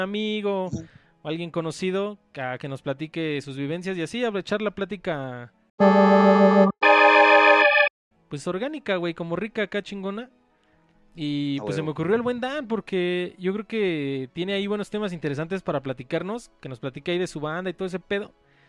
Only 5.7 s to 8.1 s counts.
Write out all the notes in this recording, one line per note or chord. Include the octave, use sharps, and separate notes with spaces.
G3 A3 G#4 A4
D#4 G#4 C5 D5 G#5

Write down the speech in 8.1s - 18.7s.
pues orgánica, güey, como rica acá chingona. Y pues se me ocurrió el buen Dan porque yo creo que tiene ahí buenos temas interesantes para platicarnos, que nos platique ahí de su banda y todo ese pedo.